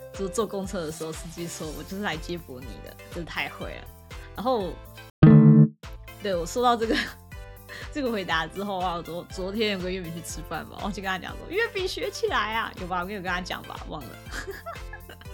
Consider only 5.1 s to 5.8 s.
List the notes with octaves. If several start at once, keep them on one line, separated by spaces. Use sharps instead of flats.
D3 D#3 A3